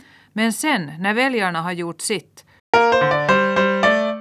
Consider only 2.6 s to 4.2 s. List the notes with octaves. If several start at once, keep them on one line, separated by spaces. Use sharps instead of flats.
A#3 A#4
C5
D3
D5
G3 C5
G3 C5
A3 D5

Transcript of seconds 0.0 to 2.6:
Men sen, när väljarna har gjort sitt,